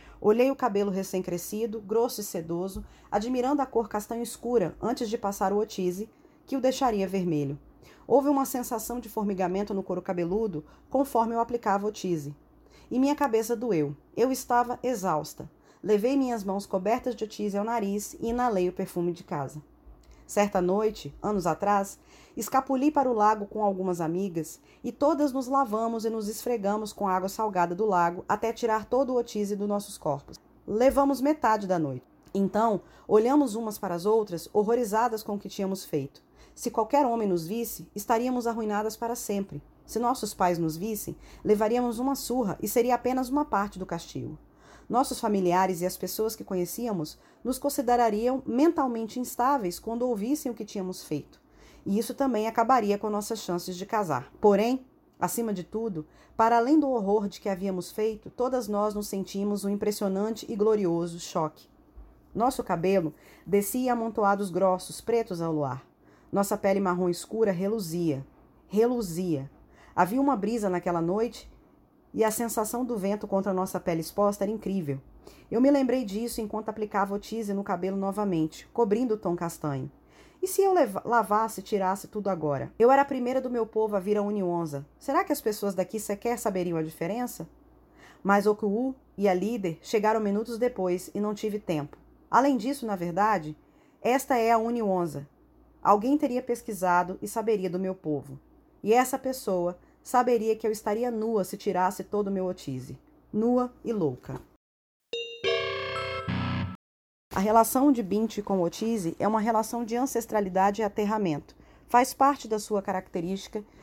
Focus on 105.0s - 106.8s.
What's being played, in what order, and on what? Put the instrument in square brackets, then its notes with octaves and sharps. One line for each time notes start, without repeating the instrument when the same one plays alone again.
[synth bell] A#4
[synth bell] G4 A#4 E5 [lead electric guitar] C5 C#5
[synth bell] E6
[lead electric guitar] F#2 B2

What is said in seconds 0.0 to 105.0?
Olhei o cabelo recém-crescido, grosso e sedoso, admirando a cor castanho escura antes de passar o otise, que o deixaria vermelho. Houve uma sensação de formigamento no couro cabeludo conforme eu aplicava o tise. E minha cabeça doeu. Eu estava exausta. Levei minhas mãos cobertas de tise ao nariz e inalei o perfume de casa. Certa noite, anos atrás, escapuli para o lago com algumas amigas e todas nos lavamos e nos esfregamos com a água salgada do lago até tirar todo o otise dos nossos corpos. Levamos metade da noite. Então, olhamos umas para as outras, horrorizadas com o que tínhamos feito. Se qualquer homem nos visse, estaríamos arruinadas para sempre. Se nossos pais nos vissem, levaríamos uma surra e seria apenas uma parte do castigo. Nossos familiares e as pessoas que conhecíamos nos considerariam mentalmente instáveis quando ouvissem o que tínhamos feito. E isso também acabaria com nossas chances de casar. Porém, acima de tudo, para além do horror de que havíamos feito, todas nós nos sentimos um impressionante e glorioso choque. Nosso cabelo descia amontoados grossos, pretos ao luar. Nossa pele marrom escura reluzia, reluzia. Havia uma brisa naquela noite e a sensação do vento contra nossa pele exposta era incrível. Eu me lembrei disso enquanto aplicava o tise no cabelo novamente, cobrindo o tom castanho. E se eu lavasse e tirasse tudo agora? Eu era a primeira do meu povo a vir a Unionza. Será que as pessoas daqui sequer saberiam a diferença? Mas Oku'u e a líder chegaram minutos depois e não tive tempo. Além disso, na verdade, esta é a Unionza. Alguém teria pesquisado e saberia do meu povo. E essa pessoa saberia que eu estaria nua se tirasse todo o meu otise. Nua e louca.